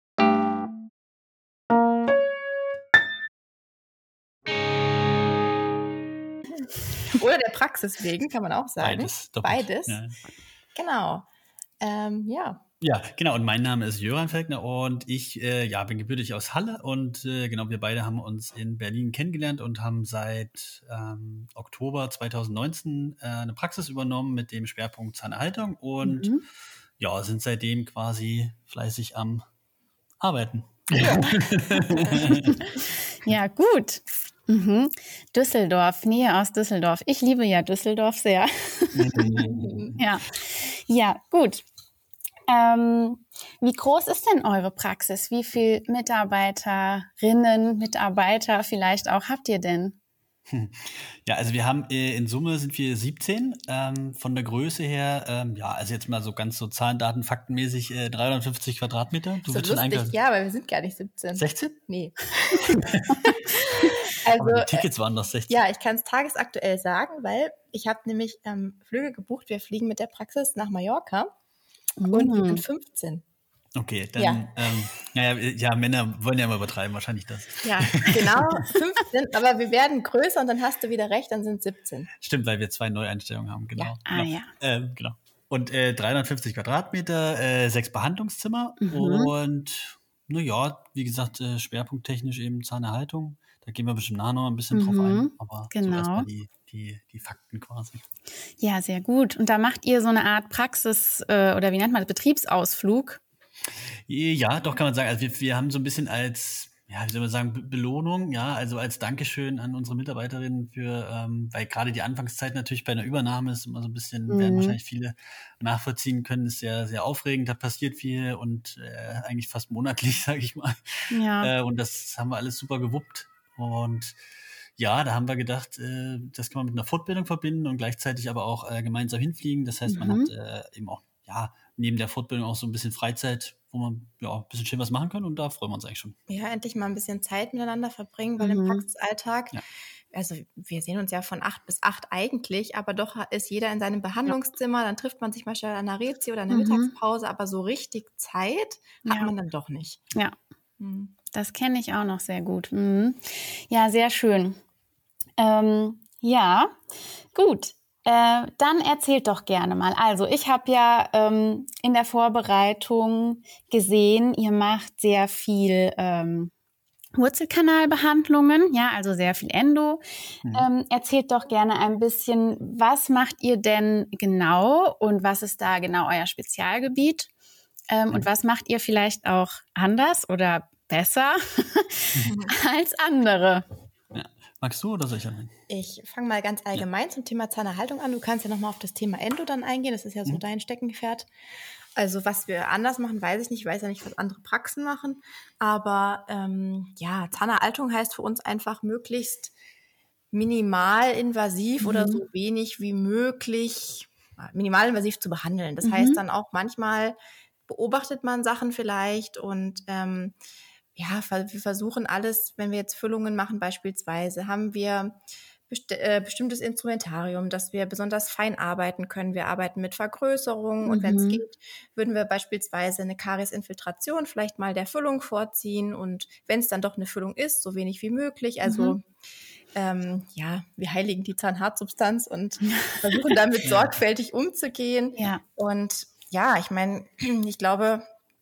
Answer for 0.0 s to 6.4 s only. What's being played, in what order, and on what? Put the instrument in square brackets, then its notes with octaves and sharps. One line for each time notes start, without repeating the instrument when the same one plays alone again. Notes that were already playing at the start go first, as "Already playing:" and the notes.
[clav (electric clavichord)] G2 G4 [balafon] A3
[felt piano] A#3
C#5
A6
[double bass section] G#2 C#3 [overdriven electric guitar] D#4 C#5 [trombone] G#4